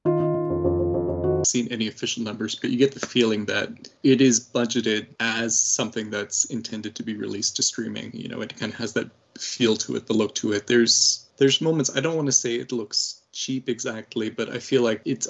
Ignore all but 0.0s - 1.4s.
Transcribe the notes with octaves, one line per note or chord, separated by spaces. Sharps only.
D#3 F4
D#3
D#3
F2
F2
F2
F2
F2
D#3 F#4